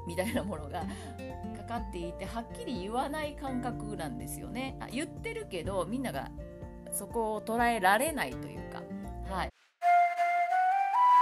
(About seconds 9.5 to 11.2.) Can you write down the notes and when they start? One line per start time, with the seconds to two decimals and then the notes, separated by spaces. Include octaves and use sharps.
9.83 F5
10.17 F5
10.50 F#5
10.72 G5
10.94 B5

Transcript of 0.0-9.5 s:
みたいなものがかかっていてはっきり言わない感覚なんですよね。あ言ってるけどみんながそこを捉えられないというか。はい。